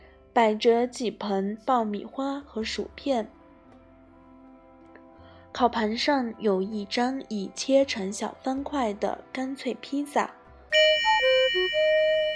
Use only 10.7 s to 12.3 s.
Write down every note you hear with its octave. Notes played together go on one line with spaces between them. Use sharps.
D#5 A#6 D7 F#7
A5
C5
F#4
D#5